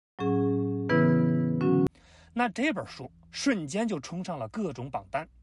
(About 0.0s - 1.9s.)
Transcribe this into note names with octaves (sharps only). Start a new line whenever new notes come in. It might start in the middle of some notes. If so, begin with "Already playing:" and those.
A2 F#3 C#4 G#4
C#3 E3 B3 E4 B4
D3 F#3 C#4 F#4